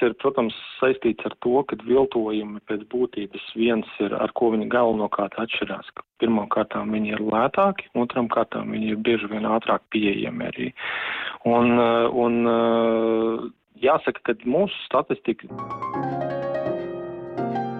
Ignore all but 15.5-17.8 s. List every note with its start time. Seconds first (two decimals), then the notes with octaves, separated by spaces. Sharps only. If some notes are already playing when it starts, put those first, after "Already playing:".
Already playing: C2 A#2 G3 C4
15.59 C#6
15.70 C#6
15.82 C6
15.94 C#2 C#3 F3 C4 G#5
16.03 G5
16.12 F5
16.21 D#5
16.30 C#5
16.42 C#5
16.54 D#5
16.66 C2 C3 F3 D#5
17.37 C3 F3 A#3 F5
17.55 G5